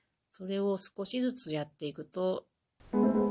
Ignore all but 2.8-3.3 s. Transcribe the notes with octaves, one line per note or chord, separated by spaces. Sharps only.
G#3 B3
A3 C4
G#3 B3